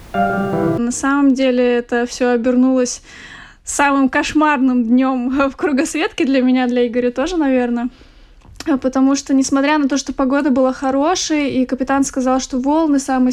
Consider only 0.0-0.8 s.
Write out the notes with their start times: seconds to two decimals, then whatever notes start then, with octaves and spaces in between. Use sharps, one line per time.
0.14 G3 F5
0.33 G3
0.53 E3